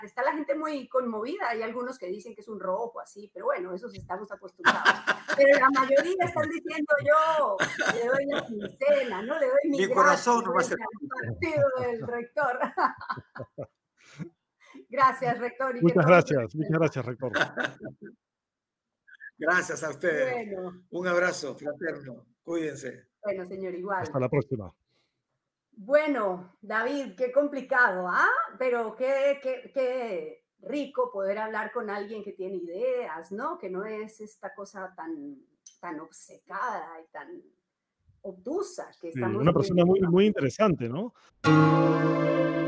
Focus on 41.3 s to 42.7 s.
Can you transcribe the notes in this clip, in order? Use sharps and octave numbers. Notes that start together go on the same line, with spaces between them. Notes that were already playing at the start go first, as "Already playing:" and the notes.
D#3 C#4 E4 C5 D5 F5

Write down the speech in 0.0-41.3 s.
Está la gente muy conmovida, hay algunos que dicen que es un rojo así, pero bueno, esos estamos acostumbrados. Pero la mayoría están diciendo yo le doy la quincena, no le doy mi, mi corazón no va a ser partido del rector. gracias, rector. muchas gracias, muchas gracias, rector. Gracias a ustedes. Un abrazo fraterno. Cuídense. Bueno, señor, igual. Hasta la próxima. Bueno, David, qué complicado, ¿ah? Pero qué, qué, qué rico poder hablar con alguien que tiene ideas, ¿no? Que no es esta cosa tan, tan obcecada y tan obtusa que estamos Una persona muy, muy interesante, ¿no?